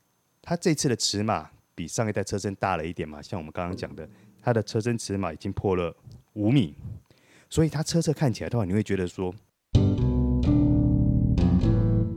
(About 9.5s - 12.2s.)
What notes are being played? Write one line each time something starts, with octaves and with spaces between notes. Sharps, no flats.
G2 B2 D3 G3
C2 B2
D#1 C2 D4
B1 F2
F#1 A2 E3